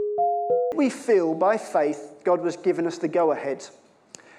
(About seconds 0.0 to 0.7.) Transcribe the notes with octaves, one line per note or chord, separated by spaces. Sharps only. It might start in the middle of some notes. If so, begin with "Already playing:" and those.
Already playing: G#4
F5
B4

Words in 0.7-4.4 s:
we feel by faith God was giving us the go ahead?